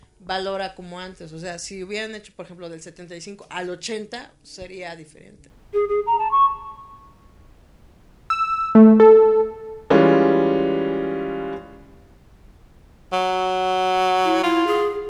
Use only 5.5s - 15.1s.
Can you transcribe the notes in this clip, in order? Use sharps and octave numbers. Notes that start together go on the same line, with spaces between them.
G#4
G#4
A#5
A5
C#6
E6
A3
A4
E3 G3 G#3 C#4 F4
F#3
E4
E4 F4
G#4